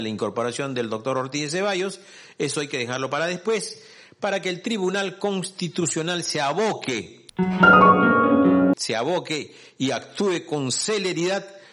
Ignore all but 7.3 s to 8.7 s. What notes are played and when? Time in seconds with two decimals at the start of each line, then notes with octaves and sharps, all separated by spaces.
7.39 F#3
7.60 F#3 F6
7.73 D#6
7.80 F#2 C#6
8.03 A#3
8.23 C#4
8.45 F#3